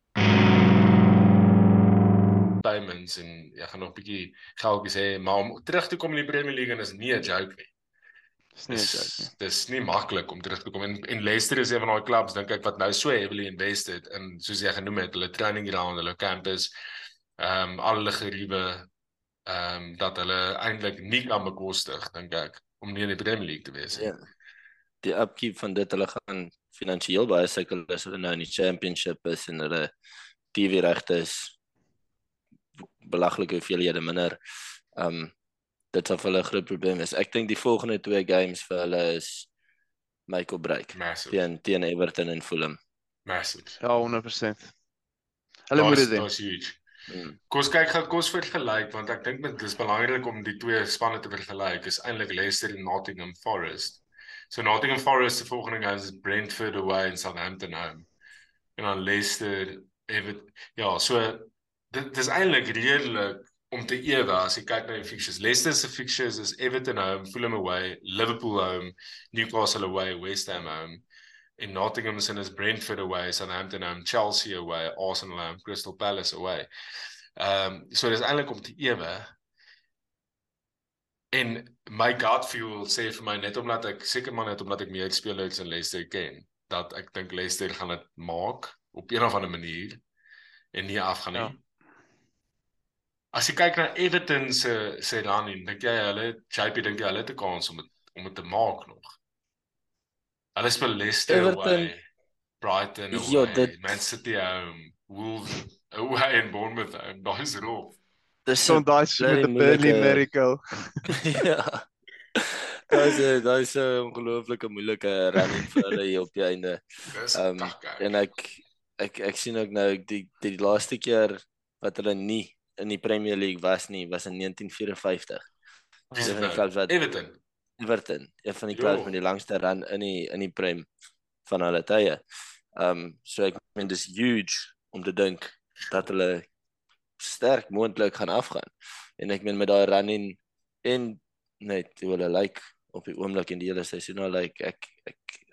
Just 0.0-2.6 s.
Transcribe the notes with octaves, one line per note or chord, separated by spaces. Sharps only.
G#2 F#3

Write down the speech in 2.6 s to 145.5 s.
payments en jy gaan nog 'n bietjie geldjies hê, maar om terug te kom in die Premier League en is nie 'n joke nie. Dis nie 'n joke nie. Dis nie maklik om terug te kom en en Leicester is een van daai clubs dink ek wat nou so heavily invested in soos jy genoem het, hulle training ground, hulle campus, ehm um, al hulle geriewe ehm um, dat hulle eintlik nie kan bekostig dink ek om nie in die Premier League te wees nie. Ja. Die upkeep van dit hulle gaan finansiëel baie sukkel as hulle nou in die championship is en hulle TV regte is belaglik hoeveelhede minder. Um dit sal vir hulle 'n groot probleem is. Ek dink die volgende twee games vir hulle is make or break Massive. teen teen Everton en Fulham. Massive. Ja, 100%. Hulle moet dit doen. Dit is huge. Mm. Kos kyk gaan kos vergelyk want ek dink dit is belangrik om die twee spanne te vergelyk. Is eintlik Leicester en Nottingham Forest. So Nottingham Forest se volgende games is Brentford away en Southampton home. En dan Leicester Everton. Ja, so dit dis eintlik redelik om te ewe as jy kyk na die fixtures. Leicester se fixtures is Everton home, Fulham away, Liverpool home, Newcastle away, West Ham home. En Nottingham se is Brentford away, Southampton home, Chelsea away, Arsenal home, Crystal Palace away. Ehm um, so dis eintlik om te ewe. En my gut feel sê vir my net omdat ek seker maar net omdat ek meer spelers in Leicester ken, dat ek dink Leicester gaan dit maak op een of ander manier en nie afgaan nie. Ja. Ja. As jy kyk na Everton se se running, dink jy hulle JP dink jy hulle het 'n kans om dit om dit te maak nog? Hulle speel Leicester Everton- away, Brighton away, Ja, dit- Man City home, Wolves away en Bournemouth home. Daai is rof. Dis Son daai shit met die Burnley Miracle. ja. Daai is daai is 'n ongelooflike moeilike running vir hulle hier op die einde. Dis Ehm, um. En ek ek ek sien ook nou die die laaste keer wat hulle nie in die Premier League was nie, was in 1954. Wie is Een dit van die clubs wat Everton. Everton, een van die clubs met die langste run in die in die Prem van hulle tye. Ehm um, so ek meen dis huge om te dink dat hulle sterk moontlik gaan afgaan. En ek meen met daai running en net hoe hulle lyk like, op die oomblik in die hele seisoen al lyk like, ek ek